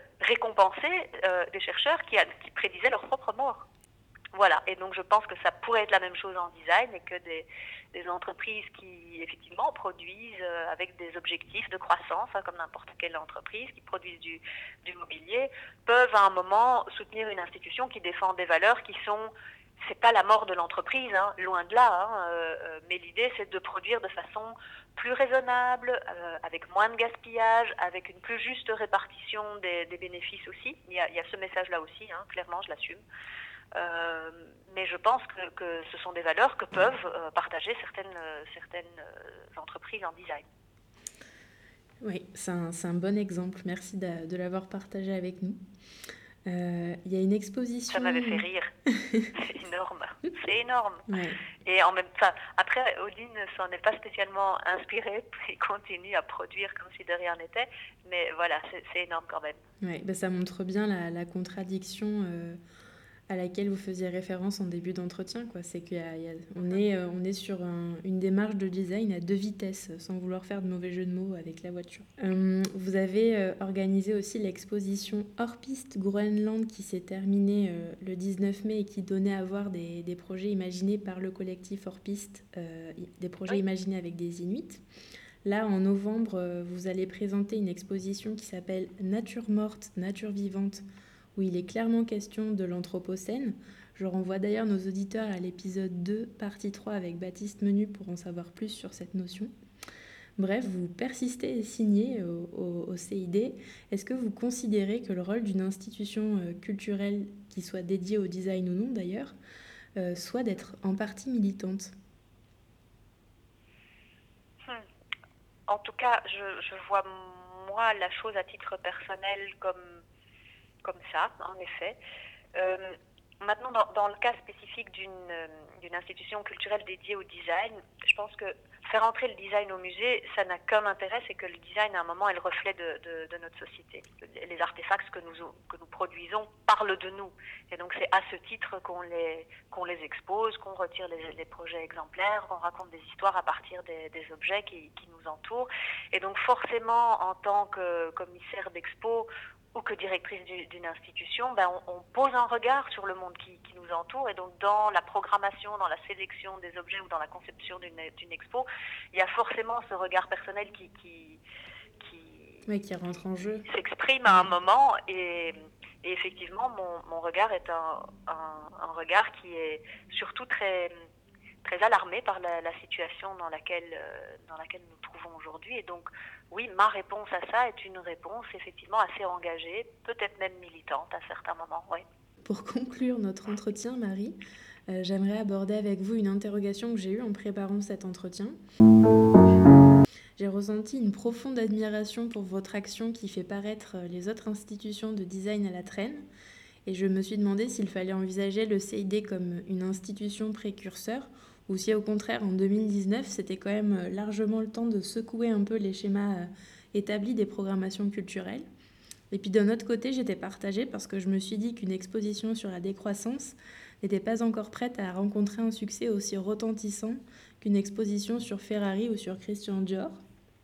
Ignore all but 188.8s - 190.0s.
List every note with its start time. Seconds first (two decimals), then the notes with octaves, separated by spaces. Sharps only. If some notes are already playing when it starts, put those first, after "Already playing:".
Already playing: A2
189.03 A3
189.34 F#2
189.65 C#3